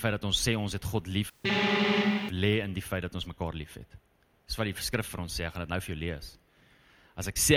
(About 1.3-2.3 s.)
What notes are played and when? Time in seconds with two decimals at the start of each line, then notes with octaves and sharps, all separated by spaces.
1.45 G3 G#3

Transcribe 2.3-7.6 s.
lê in die feit dat ons mekaar liefhet. Dis wat die skrif vir ons sê, ek gaan dit nou vir jou lees. As ek sê